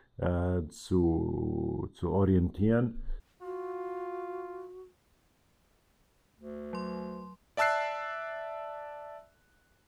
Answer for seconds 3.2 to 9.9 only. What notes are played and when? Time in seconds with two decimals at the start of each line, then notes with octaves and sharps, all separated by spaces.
3.42 F4 F#4
6.39 D2
6.73 F#3 C6
7.57 D5 E5 A5 E6 F#6 C7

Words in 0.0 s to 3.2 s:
äh, zu, zu orientieren.